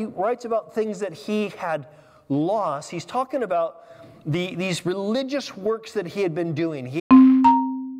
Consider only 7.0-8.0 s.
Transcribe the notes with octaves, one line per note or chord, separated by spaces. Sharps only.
C4
A#5